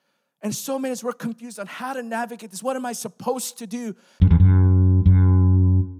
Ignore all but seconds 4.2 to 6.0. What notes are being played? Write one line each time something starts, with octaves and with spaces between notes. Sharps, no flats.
F#2
E2
F#2
F#2